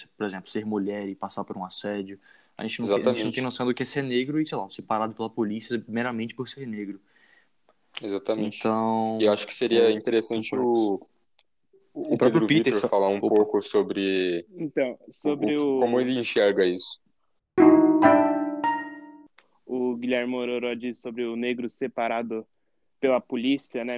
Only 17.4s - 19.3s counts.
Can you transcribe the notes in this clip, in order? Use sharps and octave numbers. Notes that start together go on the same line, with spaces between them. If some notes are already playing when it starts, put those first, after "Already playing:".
D#4 E4 F#4
D4 E5 G5 B5
A#5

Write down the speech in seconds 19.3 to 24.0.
O Guilherme Ororó diz sobre o negro separado pela polícia, né?